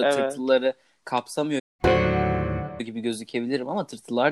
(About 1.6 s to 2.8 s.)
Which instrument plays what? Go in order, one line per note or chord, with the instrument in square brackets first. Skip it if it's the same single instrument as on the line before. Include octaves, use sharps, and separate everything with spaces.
[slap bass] D#2 A2 [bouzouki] D3 F#4 [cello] F#3 [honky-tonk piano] C5